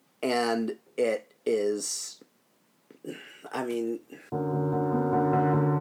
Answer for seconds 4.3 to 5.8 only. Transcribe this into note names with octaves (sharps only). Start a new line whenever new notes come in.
F#2 D3
D3
D3
B3
D3
D3
D3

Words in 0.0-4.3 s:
and it is. I mean,